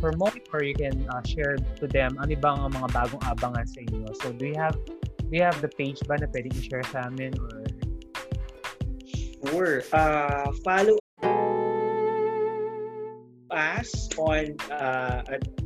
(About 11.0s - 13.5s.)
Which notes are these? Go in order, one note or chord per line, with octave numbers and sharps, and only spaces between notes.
B2 G3 G#3 A4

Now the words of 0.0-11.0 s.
promote or you can uh, share to them ano bang ang mga bagong abangan sa inyo. So do you have do you have the page ba na pwede i-share sa amin or Sure. Uh, follow